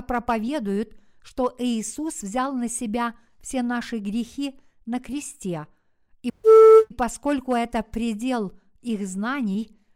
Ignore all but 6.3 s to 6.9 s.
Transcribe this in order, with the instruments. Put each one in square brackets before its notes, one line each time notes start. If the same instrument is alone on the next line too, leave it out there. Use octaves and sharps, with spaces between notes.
[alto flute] A4